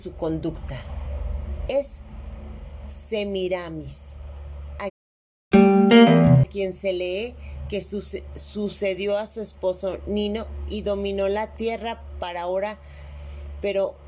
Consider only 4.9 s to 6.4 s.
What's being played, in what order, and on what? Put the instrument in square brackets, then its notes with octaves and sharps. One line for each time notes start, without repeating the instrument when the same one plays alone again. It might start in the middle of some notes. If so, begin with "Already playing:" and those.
[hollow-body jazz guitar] G3 [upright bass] A3
[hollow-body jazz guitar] A#3
E2
[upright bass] D#2 C3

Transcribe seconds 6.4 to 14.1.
quien se lee que sucedió a su esposo Nino y dominó la tierra para ahora, pero